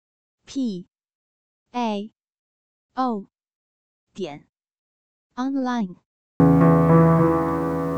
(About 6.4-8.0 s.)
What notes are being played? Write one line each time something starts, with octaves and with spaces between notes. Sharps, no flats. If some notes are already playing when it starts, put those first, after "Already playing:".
Already playing: E2 C#3
E2
E3
E3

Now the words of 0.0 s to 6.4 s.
p a o 点 online。